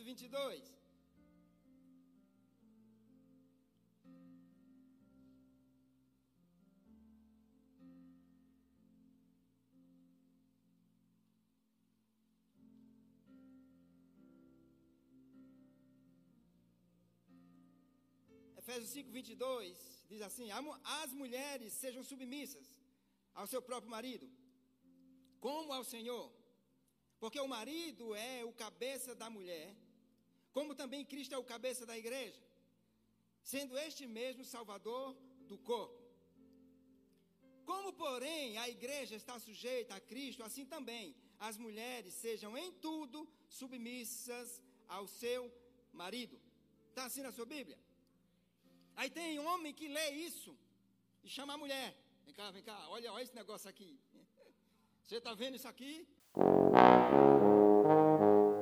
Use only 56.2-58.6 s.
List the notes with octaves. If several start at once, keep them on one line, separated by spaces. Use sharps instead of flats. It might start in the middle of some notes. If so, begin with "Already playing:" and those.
F#1
B1
C#2
G#2
D#3
G#2